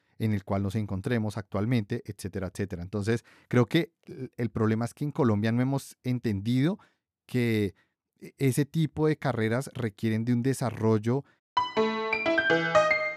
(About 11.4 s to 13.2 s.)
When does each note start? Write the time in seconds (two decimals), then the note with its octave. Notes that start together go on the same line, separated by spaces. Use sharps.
11.57 B5
11.77 A3
12.13 D7
12.26 E4
12.38 G6
12.50 E3
12.75 D#5
12.91 C7